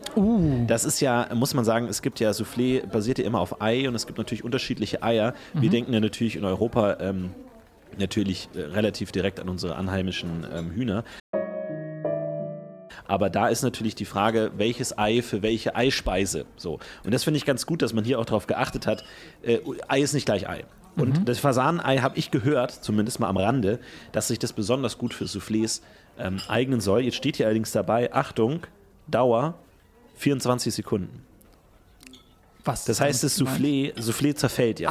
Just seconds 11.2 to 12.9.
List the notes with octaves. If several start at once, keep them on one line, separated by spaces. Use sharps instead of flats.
F#3 C#5 D#5
D#3
D#3 D5 E5
F#3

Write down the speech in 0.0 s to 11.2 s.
Uh. Das ist ja, muss man sagen, es gibt ja Soufflé, basiert ja immer auf Ei und es gibt natürlich unterschiedliche Eier. Wir denken ja natürlich in Europa ähm, natürlich äh, relativ direkt an unsere anheimischen ähm, Hühner.